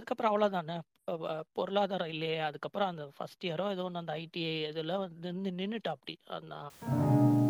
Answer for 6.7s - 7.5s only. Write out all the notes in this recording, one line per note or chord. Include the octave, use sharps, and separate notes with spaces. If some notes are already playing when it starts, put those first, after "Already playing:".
A#3
C3
D3
B2
G#3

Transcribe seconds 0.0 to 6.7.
அதுக்கப்புறம் அவ்வளவுதானே. பொருளாதாரம் இல்லையே. அதுக்கப்புறம் அந்த ஃபர்ஸ்ட் இயரோ ஏதோ ஒன்று அந்த ஐடிஐ இதில் வந்து நின்று நின்றுட்டா அப்படி அந்த